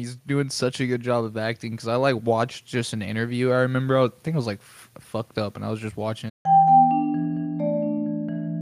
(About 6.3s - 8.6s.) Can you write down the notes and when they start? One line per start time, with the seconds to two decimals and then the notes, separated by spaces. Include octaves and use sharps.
6.45 E3 G5
6.67 B3 G5
6.91 D4
7.14 E3
7.37 E3
7.59 A3 D5
7.82 D4
8.06 E3
8.28 E3